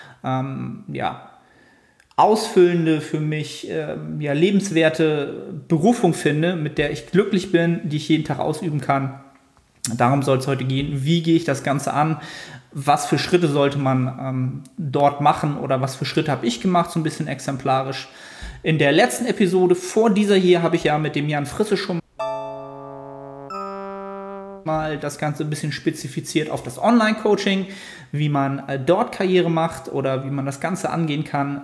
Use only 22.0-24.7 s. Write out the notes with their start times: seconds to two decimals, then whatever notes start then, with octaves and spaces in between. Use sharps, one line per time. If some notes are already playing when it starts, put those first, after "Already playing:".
22.19 C#3 E5 A5 D6
23.50 G3 D#6 E6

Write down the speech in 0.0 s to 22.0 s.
ähm, ja, ausfüllende, für mich ähm, ja, lebenswerte Berufung finde, mit der ich glücklich bin, die ich jeden Tag ausüben kann. Darum soll es heute gehen. Wie gehe ich das Ganze an? was für Schritte sollte man ähm, dort machen oder was für Schritte habe ich gemacht, so ein bisschen exemplarisch. In der letzten Episode vor dieser hier habe ich ja mit dem Jan Frisse schon